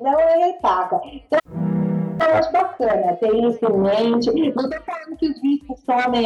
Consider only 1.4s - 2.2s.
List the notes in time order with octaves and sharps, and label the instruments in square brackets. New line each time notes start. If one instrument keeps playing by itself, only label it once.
[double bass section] E3 G3 A#3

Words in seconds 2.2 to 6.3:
eu acho bacana ter isso em mente. Não estou falando que os que somem